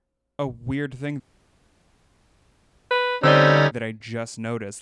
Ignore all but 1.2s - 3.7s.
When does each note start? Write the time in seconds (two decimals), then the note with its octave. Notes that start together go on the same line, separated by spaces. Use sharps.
2.91 B4
3.23 D3 G3 C4 C#4 D#4 D5 E6